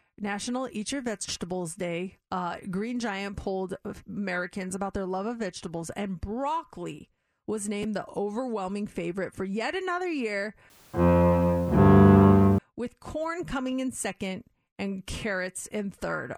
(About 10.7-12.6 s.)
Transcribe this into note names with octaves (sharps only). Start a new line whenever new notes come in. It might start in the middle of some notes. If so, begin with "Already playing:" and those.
F2
D2 G2